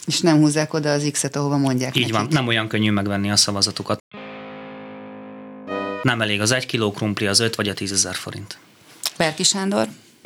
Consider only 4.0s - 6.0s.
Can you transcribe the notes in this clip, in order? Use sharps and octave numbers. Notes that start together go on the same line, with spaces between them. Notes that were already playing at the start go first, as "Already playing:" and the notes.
G#3 C4
G2 B4 D#5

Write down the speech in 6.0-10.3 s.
Nem elég az egy kiló krumpli, az öt vagy a tízezer forint. Berki Sándor?